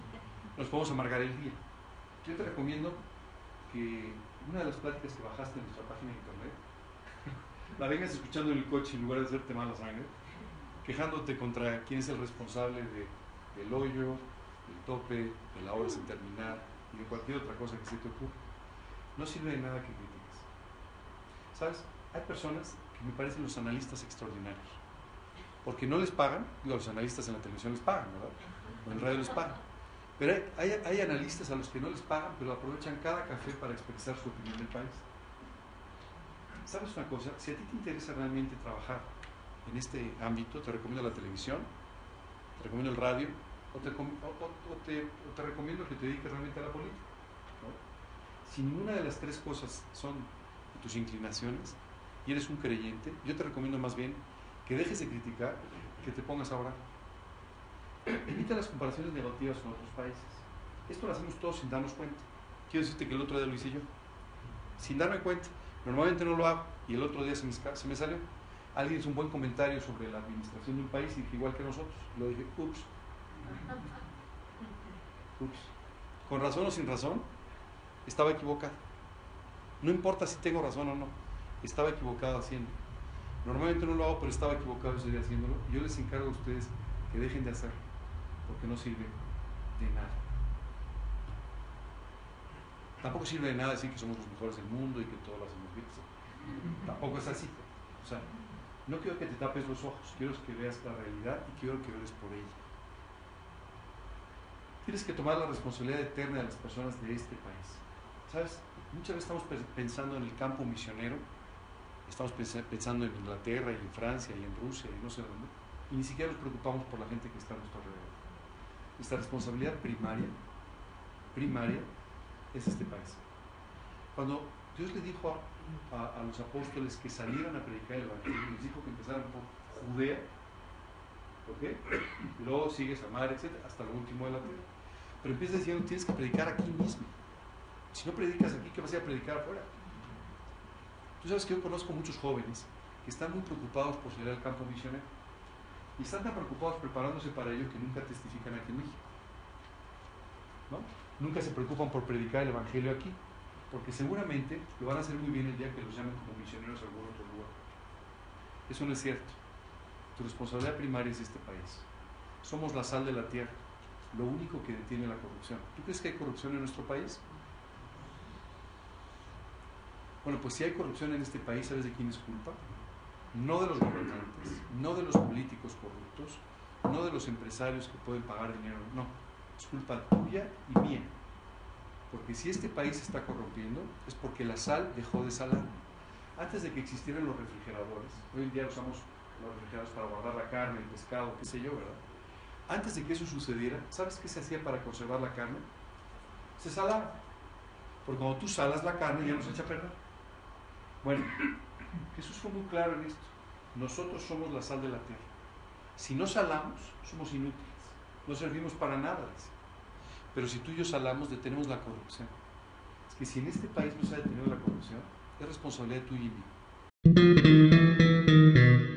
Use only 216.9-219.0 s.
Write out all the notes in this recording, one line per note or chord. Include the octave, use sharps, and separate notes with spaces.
E3
F3
D3
D#3
E3
E3
D#3
B2